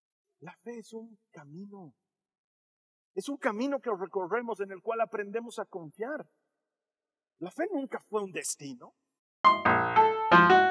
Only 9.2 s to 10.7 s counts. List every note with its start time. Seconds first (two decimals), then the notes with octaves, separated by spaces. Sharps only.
9.44 C6
9.65 A#1
9.96 A4
10.32 F3
10.50 F#4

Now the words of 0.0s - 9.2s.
La fe es un camino. Es un camino que recorremos en el cual aprendemos a confiar. La fe nunca fue un destino,